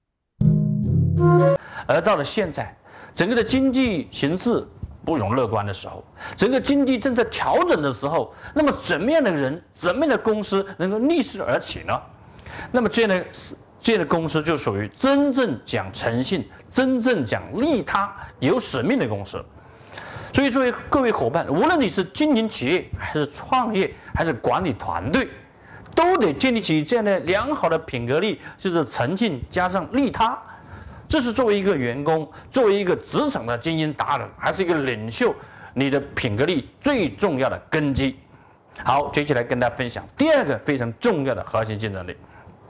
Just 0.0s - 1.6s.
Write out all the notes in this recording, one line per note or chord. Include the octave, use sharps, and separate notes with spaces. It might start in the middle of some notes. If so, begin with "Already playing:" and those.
B2 D#3 G#3
F#2 C3 E3
D#3 F4
C#5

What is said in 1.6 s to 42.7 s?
而到了现在，整个的经济形势不容乐观的时候，整个经济正在调整的时候，那么怎么样的人，怎么样的公司能够逆势而起呢？那么这样的这样的公司就属于真正讲诚信、真正讲利他、有使命的公司。所以，作为各位伙伴，无论你是经营企业，还是创业，还是管理团队，都得建立起这样的良好的品格力，就是诚信加上利他。这是作为一个员工，作为一个职场的精英达人，还是一个领袖，你的品格力最重要的根基。好，接下来跟大家分享第二个非常重要的核心竞争力。